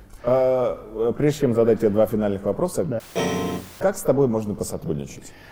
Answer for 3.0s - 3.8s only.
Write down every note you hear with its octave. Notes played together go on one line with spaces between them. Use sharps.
A#1 F#2 D3 F3 C4 A#5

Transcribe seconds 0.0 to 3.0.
А, прежде чем задать тебе два финальных вопроса, да.